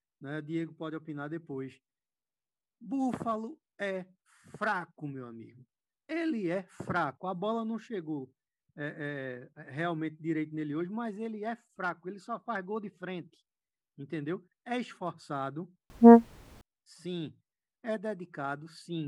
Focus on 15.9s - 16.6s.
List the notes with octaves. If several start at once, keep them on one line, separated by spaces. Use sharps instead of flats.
A#3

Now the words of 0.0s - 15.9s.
né? Diego pode opinar depois. Búfalo é fraco, meu amigo. Ele é fraco. A bola não chegou é, é, realmente direito nele hoje, mas ele é fraco. Ele só faz gol de frente, entendeu? É esforçado,